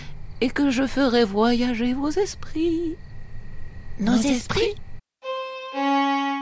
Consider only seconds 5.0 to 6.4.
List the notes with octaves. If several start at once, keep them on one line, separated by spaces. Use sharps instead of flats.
C5
C#4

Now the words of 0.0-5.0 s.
et que je ferai voyager vos esprits. Nos, esprits?